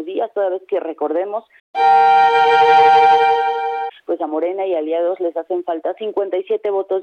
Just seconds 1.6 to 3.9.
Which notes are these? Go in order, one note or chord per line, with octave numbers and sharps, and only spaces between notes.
A#4 G5